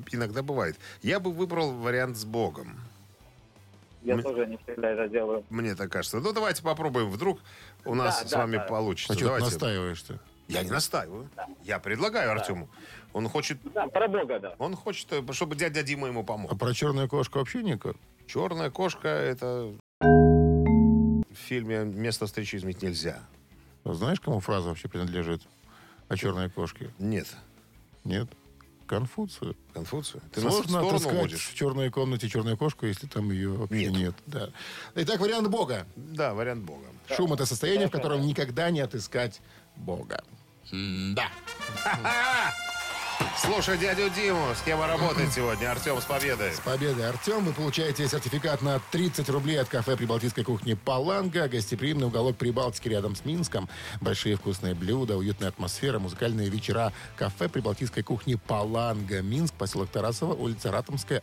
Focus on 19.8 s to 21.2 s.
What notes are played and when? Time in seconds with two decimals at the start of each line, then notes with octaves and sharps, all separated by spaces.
20.01 D#2 D#3 B3 G#4 F5 G6
20.66 A3